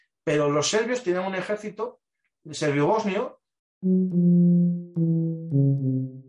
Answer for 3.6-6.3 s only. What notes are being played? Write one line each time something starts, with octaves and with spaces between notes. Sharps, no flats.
F#3
F3
E3
C#3
C3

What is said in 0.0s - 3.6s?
Pero los serbios tenían un ejército serbio-bosnio,